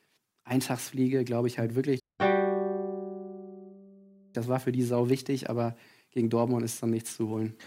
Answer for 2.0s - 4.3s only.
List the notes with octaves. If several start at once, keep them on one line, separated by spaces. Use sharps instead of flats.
G3 F#4 G5